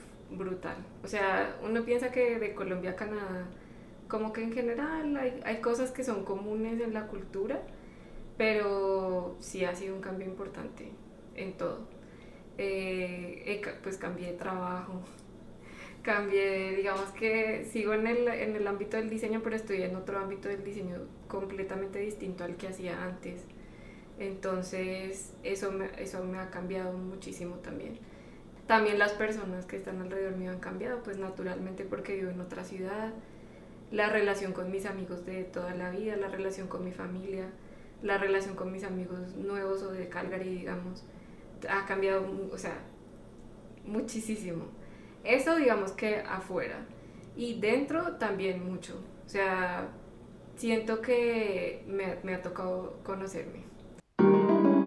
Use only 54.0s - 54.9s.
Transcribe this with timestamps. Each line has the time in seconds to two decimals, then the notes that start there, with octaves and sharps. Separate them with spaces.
54.19 D#3 G3
54.34 G#3
54.49 E4
54.64 C#4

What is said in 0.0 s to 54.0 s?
brutal. O sea, uno piensa que de Colombia a Canadá como que en general hay, hay, cosas que son comunes en la cultura, pero sí ha sido un cambio importante en todo. Eh, pues cambié de trabajo, cambié, digamos que sigo en el, en el ámbito del diseño, pero estoy en otro ámbito del diseño completamente distinto al que hacía antes. Entonces eso me, eso me ha cambiado muchísimo también. También las personas que están alrededor mío han cambiado, pues naturalmente porque vivo en otra ciudad, la relación con mis amigos de toda la vida, la relación con mi familia, la relación con mis amigos nuevos o de Calgary, digamos, ha cambiado, o sea, muchísimo. Eso digamos que afuera. y dentro también mucho. O sea, siento que me, ha tocado conocerme.